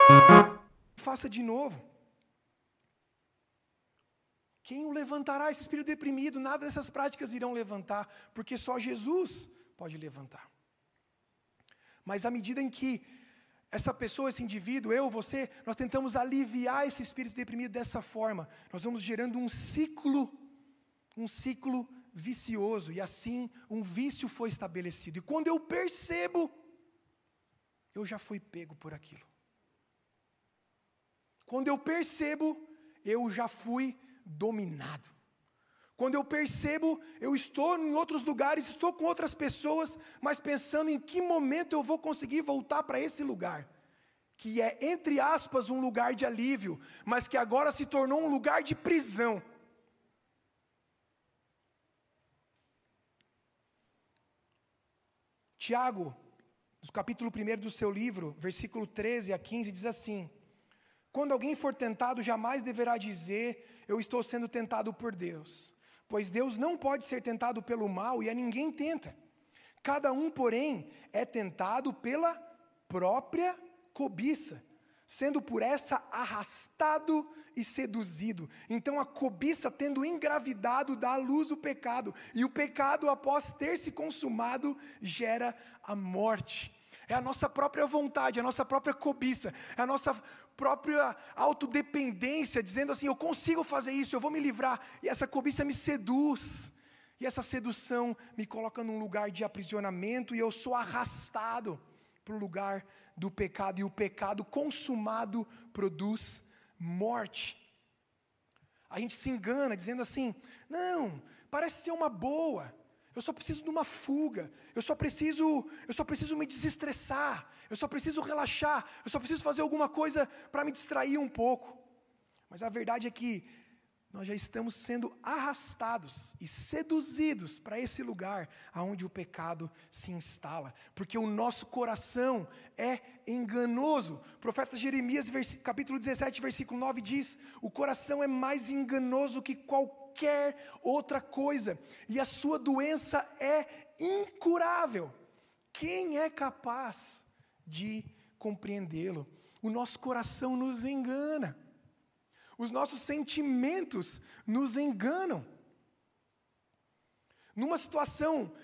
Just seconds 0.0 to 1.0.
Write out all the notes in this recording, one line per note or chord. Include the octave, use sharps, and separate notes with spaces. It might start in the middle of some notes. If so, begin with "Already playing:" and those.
Already playing: C#5
C#3
F3 G#3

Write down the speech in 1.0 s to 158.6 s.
faça de novo. Quem o levantará? Esse espírito deprimido, nada dessas práticas irão levantar, porque só Jesus pode levantar. Mas à medida em que essa pessoa, esse indivíduo, eu, você, nós tentamos aliviar esse espírito deprimido dessa forma. Nós vamos gerando um ciclo, um ciclo vicioso, e assim um vício foi estabelecido. E quando eu percebo, eu já fui pego por aquilo. Quando eu percebo, eu já fui dominado. Quando eu percebo, eu estou em outros lugares, estou com outras pessoas, mas pensando em que momento eu vou conseguir voltar para esse lugar, que é, entre aspas, um lugar de alívio, mas que agora se tornou um lugar de prisão. Tiago, no capítulo 1 do seu livro, versículo 13 a 15, diz assim: Quando alguém for tentado, jamais deverá dizer, Eu estou sendo tentado por Deus pois Deus não pode ser tentado pelo mal e a ninguém tenta. Cada um, porém, é tentado pela própria cobiça, sendo por essa arrastado e seduzido. Então a cobiça, tendo engravidado, dá à luz o pecado, e o pecado, após ter se consumado, gera a morte. É a nossa própria vontade, a nossa própria cobiça, é a nossa própria autodependência, dizendo assim: eu consigo fazer isso, eu vou me livrar. E essa cobiça me seduz. E essa sedução me coloca num lugar de aprisionamento e eu sou arrastado para o lugar do pecado. E o pecado consumado produz morte. A gente se engana dizendo assim: não, parece ser uma boa. Eu só preciso de uma fuga. Eu só preciso, eu só preciso me desestressar. Eu só preciso relaxar. Eu só preciso fazer alguma coisa para me distrair um pouco. Mas a verdade é que nós já estamos sendo arrastados e seduzidos para esse lugar aonde o pecado se instala, porque o nosso coração é enganoso. O profeta Jeremias, capítulo 17, versículo 9 diz: "O coração é mais enganoso que qualquer outra coisa, e a sua doença é incurável. Quem é capaz de compreendê-lo? O nosso coração nos engana, os nossos sentimentos nos enganam. Numa situação